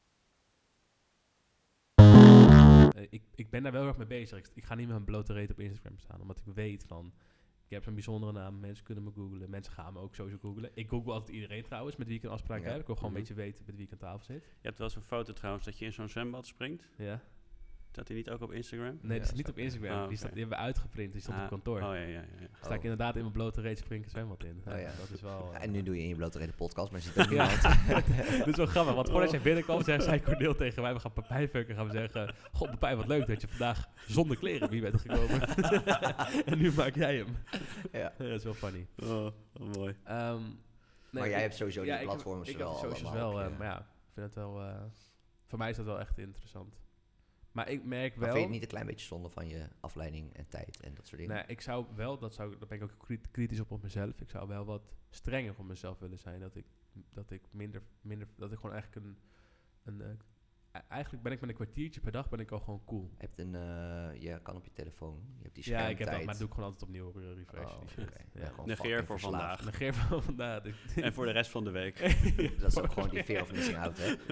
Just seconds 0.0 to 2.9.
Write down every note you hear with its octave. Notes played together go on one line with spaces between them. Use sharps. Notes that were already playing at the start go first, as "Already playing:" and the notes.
G#2
B2 G#3
D2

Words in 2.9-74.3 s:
En ik, ik ben daar wel erg mee bezig. Ik, ik ga niet met een blote reet op Instagram staan, omdat ik weet van, ik heb zo'n bijzondere naam, mensen kunnen me googlen, mensen gaan me ook sowieso googlen. Ik google altijd iedereen trouwens, met wie ik een afspraak Ja. heb. Ik wil gewoon Mhm. een beetje weten met wie ik aan tafel zit. Je hebt wel eens een foto trouwens dat je in zo'n zwembad springt. Ja. Staat die niet ook op Instagram? Nee, Ja, dat is niet op Instagram. Ah, Die, staat, die hebben we uitgeprint, die stond Ah, op kantoor. Oh ja, ja, ja. ja. Sta ik Oh. inderdaad in mijn blote reet springen zwembad in. Oh, ja. Dat is wel... eh, En nu doe je in je blote reden podcast, maar ook Ja. niemand. Dit is wel grappig, want voordat jij binnenkwam, zei, zei Cornel tegen mij, we gaan Papijn fucken, gaan we zeggen, god Papijn, wat leuk dat je vandaag zonder kleren bij bent gekomen. en nu maak jij hem. ja. dat is wel funny. Oh, mooi. Ehm, nee, maar jij ik- hebt sowieso ja, die ik heb- platforms ik wel heb de socials wel, eh, ja. maar ja, vind het wel... eh, voor mij is dat wel echt interessant. Maar ik merk Maar wel... vind je het niet een klein beetje zonde van je afleiding en tijd en dat soort dingen? Nee, ik zou wel, dat zou, daar ben ik ook kri- kritisch op op mezelf. Ik zou wel wat strenger op mezelf willen zijn. Dat ik, dat ik minder, minder, dat ik gewoon eigenlijk een, een eh, eigenlijk ben ik met een kwartiertje per dag ben ik al gewoon cool. Je hebt een, eh, je kan op je telefoon, je hebt die Ja, ik heb dat, maar dat doe ik gewoon altijd opnieuw op een refresh. Oh. Ja, Negeer voor vandaag. Negeer van vandaag. En voor de rest van de week. Dat is ook gewoon die fear of missing out, hè?